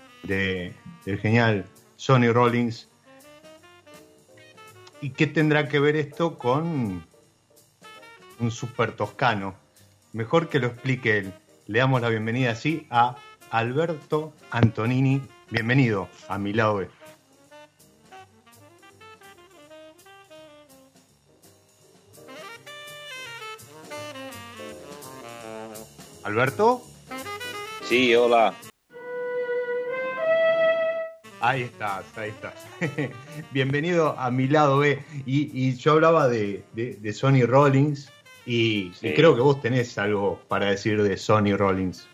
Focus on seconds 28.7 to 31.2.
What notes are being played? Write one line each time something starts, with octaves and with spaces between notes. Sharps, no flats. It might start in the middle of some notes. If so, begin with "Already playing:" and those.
B4
C5
E5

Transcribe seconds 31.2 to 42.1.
Ahí estás, ahí estás. Bienvenido a mi lado B. Y, yo hablaba de, de, Sonny Rollins y, creo que vos tenés algo para decir de Sonny Rollins,